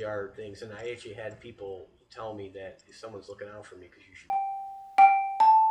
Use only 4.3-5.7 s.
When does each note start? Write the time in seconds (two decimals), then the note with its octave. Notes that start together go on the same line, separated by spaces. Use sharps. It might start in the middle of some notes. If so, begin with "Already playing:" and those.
Already playing: G5
4.98 G5
5.40 A5